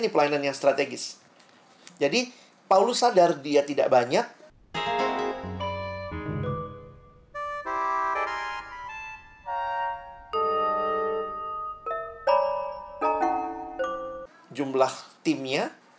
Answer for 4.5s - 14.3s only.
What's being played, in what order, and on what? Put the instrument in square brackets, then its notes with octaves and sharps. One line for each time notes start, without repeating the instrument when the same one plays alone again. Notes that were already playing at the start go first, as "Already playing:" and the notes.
[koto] G#4 A#4 C5 C#5 E5
A#3
G#3 C4 E4 F#4
E5
[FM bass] F#2
[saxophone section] D5 [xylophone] B5
[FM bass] E2 [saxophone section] G#3 [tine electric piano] D#4
[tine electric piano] C#2 G2 C3 [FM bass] D#3
[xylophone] B4 D6
[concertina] D5
E4 G4 C5
G#4 A4 D5 D#5 G5
G#5 A#5 C6 F6
B5
A5
[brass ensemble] C#5 F5 G5 A#5
[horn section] G#2 G3 D#5 [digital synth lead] A4 [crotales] D#6
[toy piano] A#4 E5
C#5 D5 G#5 A#5 B5 D6
D4 A4 D#5 G#5 A#5 C#6
C#4 E4 F#5 C#6
C5 D6